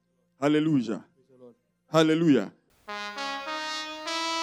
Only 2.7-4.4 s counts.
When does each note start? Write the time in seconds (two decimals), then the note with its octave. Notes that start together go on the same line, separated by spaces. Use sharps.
2.88 G#3
3.17 C#4
3.47 D#4
4.06 E4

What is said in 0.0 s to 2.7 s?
hallelujah hallelujah